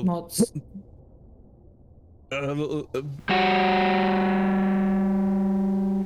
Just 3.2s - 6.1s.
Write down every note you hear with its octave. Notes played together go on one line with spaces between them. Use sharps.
G3 F#4